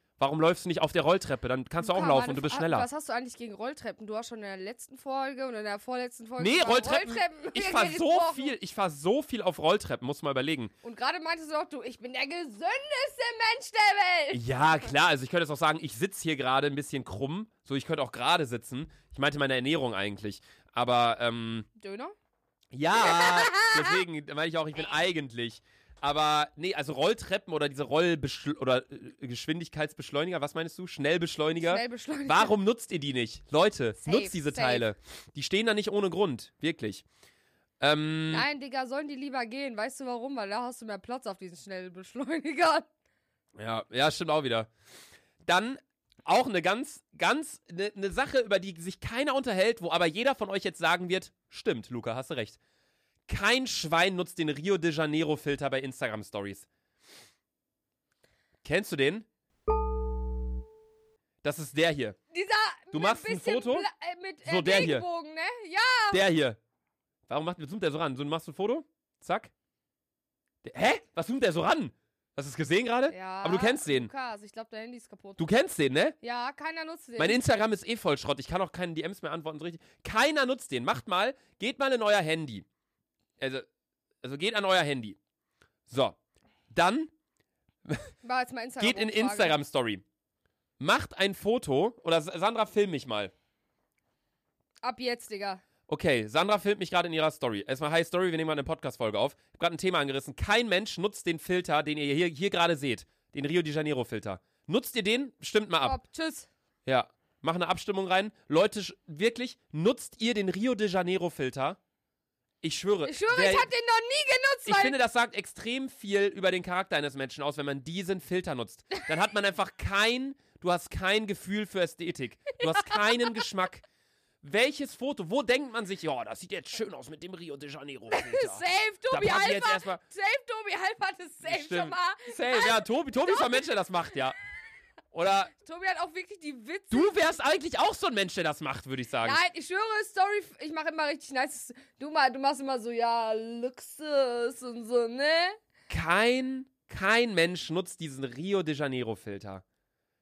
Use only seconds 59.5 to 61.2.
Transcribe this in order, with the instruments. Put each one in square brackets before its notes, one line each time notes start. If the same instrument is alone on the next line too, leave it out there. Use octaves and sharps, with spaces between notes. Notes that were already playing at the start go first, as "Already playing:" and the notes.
[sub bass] B1 [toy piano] A4 A5